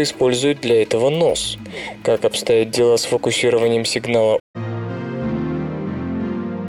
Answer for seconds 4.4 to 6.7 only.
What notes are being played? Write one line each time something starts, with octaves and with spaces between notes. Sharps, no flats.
A2 F3 A#3 D#5
C3 F3 A#3 C5
D#2 D#3 A3 C4 F4
G2 D#3 G3 C4
F2 C3 F3 A3 C4
G2 F3 A#3 F4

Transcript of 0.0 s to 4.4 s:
используют для этого нос. Как обстоят дела с фокусированием сигнала